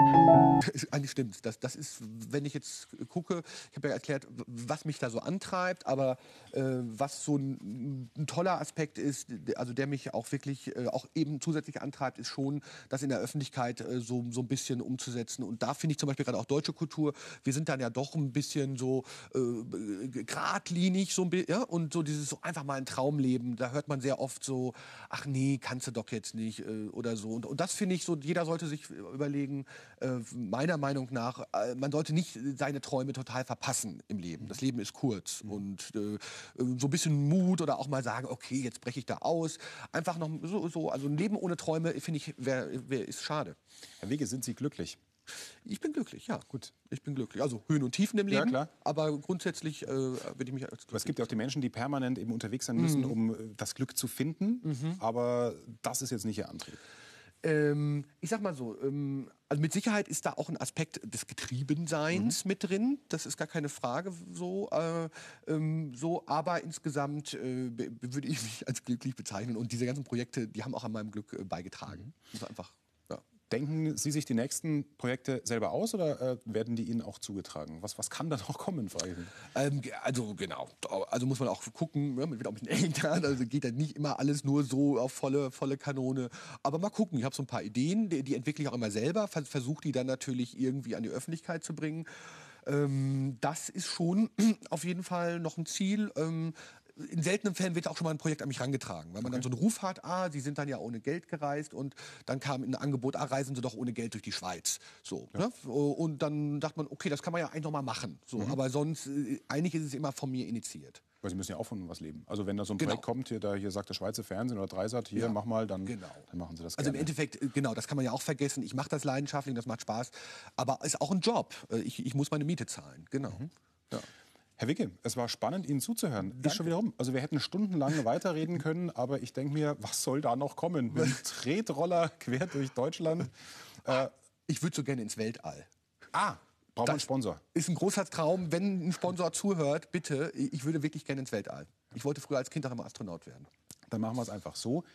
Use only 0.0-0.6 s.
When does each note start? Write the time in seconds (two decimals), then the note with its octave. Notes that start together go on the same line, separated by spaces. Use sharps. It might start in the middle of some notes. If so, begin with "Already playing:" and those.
Already playing: C#3 A5
0.14 E3 G#5
0.28 E5
0.34 C#3 F#5